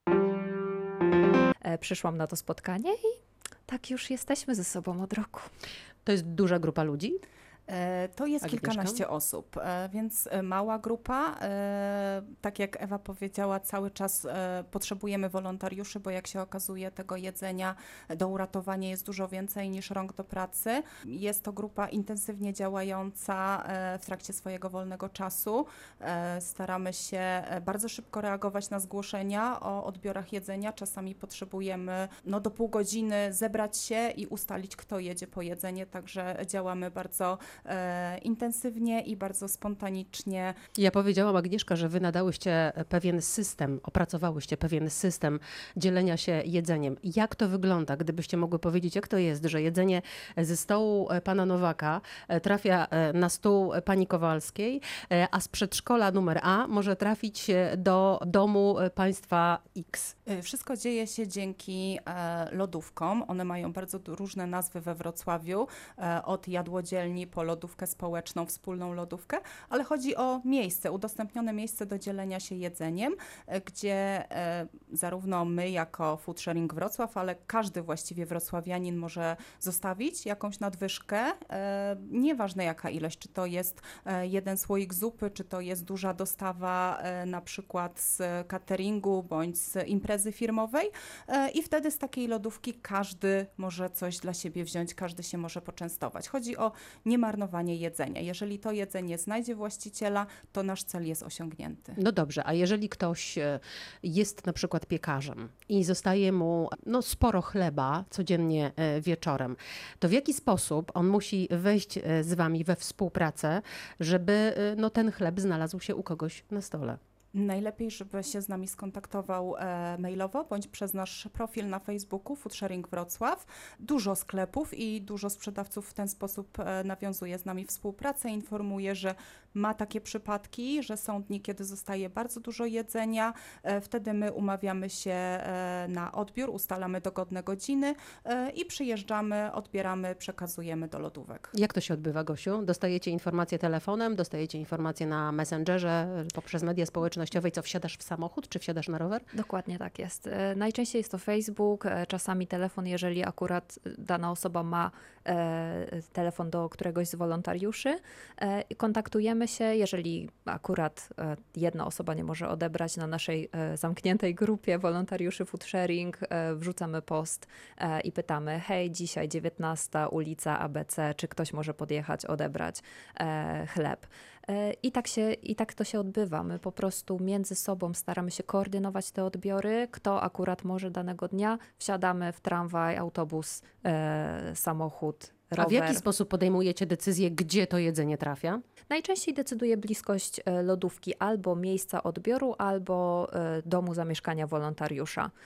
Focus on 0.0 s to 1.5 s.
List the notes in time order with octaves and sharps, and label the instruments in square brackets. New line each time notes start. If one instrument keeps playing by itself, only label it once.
[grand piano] F3
G3
F3
F3
G3
C4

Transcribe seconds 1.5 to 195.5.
przyszłam na to spotkanie i tak już jesteśmy ze sobą od roku. To jest duża grupa ludzi? E, to jest Agnieszka? kilkanaście osób, e, więc e, mała grupa. Tak jak Ewa powiedziała, cały czas potrzebujemy wolontariuszy, bo jak się okazuje, tego jedzenia do uratowania jest dużo więcej niż rąk do pracy. Jest to grupa intensywnie działająca w trakcie swojego wolnego czasu. Staramy się bardzo szybko reagować na zgłoszenia o odbiorach jedzenia. Czasami potrzebujemy no, do pół godziny zebrać się i ustalić, kto jedzie po jedzenie, także działamy bardzo intensywnie i bardzo spontanicznie. Ja powiedziałam, Agnieszka, że wy nadałyście pewien system, opracowałyście pewien system dzielenia się jedzeniem. Jak to wygląda, gdybyście mogły powiedzieć, jak to jest, że jedzenie ze stołu e, pana Nowaka e, trafia e, na stół pani Kowalskiej, a z przedszkola numer A może trafić do domu państwa X? Wszystko dzieje się dzięki lodówkom. One mają bardzo różne nazwy we Wrocławiu, od jadłodzielni po lodówkę społeczną, wspólną lodówkę, ale chodzi o miejsce, udostępnione miejsce do dzielenia się jedzeniem, e, gdzie e, zarówno my jako Food Sharing Wrocław, ale każdy właściwie wrocławianin może zostawić jakąś nadwyżkę, e, nieważne jaka ilość, czy to jest jeden słoik zupy, czy to jest duża dostawa na przykład z cateringu bądź z imprezy firmowej i wtedy z takiej lodówki każdy może coś dla siebie wziąć, każdy się może poczęstować. Chodzi o niemarnowanie marnowanie jedzenia. Jeżeli to jedzenie znajdzie właściciela, to nasz cel jest osiągnięty. No dobrze, a jeżeli ktoś e, jest na przykład piekarzem i zostaje mu no, sporo chleba codziennie e, wieczorem, to w jaki sposób on musi wejść e, z wami we współpracę, żeby no, ten chleb znalazł się u kogoś na stole? Najlepiej, żeby się z nami skontaktował e, mailowo bądź przez nasz profil na Facebooku Foodsharing Wrocław. Dużo sklepów i dużo sprzedawców w ten sposób e, nawiązuje z nami współpracę, informuje, że ma takie przypadki, że są dni, kiedy zostaje bardzo dużo jedzenia. E, wtedy my umawiamy się na odbiór, ustalamy dogodne godziny i przyjeżdżamy, odbieramy, przekazujemy do lodówek. Jak to się odbywa, Gosiu? Dostajecie informacje telefonem, dostajecie informacje na Messengerze, poprzez media społecznościowe, społecznościowej, co wsiadasz w samochód, czy wsiadasz na rower? Dokładnie tak jest. E, najczęściej jest to Facebook, e, czasami telefon, jeżeli akurat dana osoba ma e, telefon do któregoś z wolontariuszy. Kontaktujemy się, jeżeli akurat jedna osoba nie może odebrać na naszej zamkniętej grupie wolontariuszy food sharing, wrzucamy post i pytamy, hej, dzisiaj 19 ulica ABC, czy ktoś może podjechać, odebrać chleb. I tak, się, I tak to się odbywa. My po prostu między sobą staramy się koordynować te odbiory, kto akurat może danego dnia, wsiadamy w tramwaj, autobus, e, samochód, rower. A w jaki sposób podejmujecie decyzję, gdzie to jedzenie trafia? Najczęściej decyduje bliskość e, lodówki albo miejsca odbioru, albo e, domu zamieszkania wolontariusza.